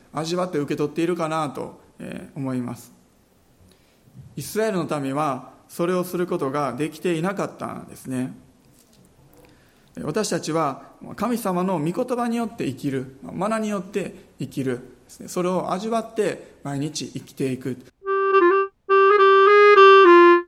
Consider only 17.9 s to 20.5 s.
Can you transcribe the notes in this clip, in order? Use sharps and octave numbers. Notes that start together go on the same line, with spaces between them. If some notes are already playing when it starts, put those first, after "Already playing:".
G4
G4
F4
G4
G4
G#4
G4
G#4
G4
F4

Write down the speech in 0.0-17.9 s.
味わって受け取っているかなと思いますイスラエルの民はそれをすることができていなかったんですね私たちは神様の御言葉によって生きるマナによって生きる、それを味わって毎日生きていく。